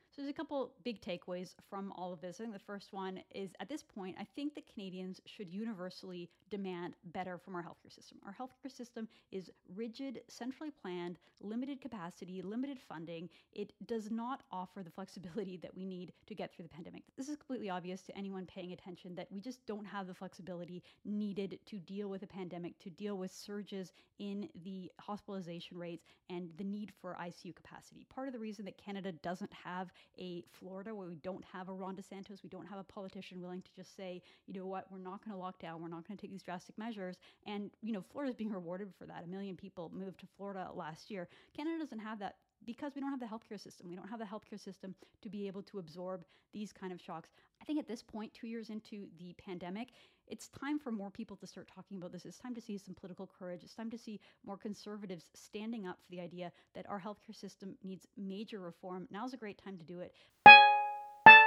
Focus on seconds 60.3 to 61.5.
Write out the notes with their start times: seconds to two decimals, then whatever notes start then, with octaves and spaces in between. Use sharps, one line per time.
60.46 G#5
61.26 A5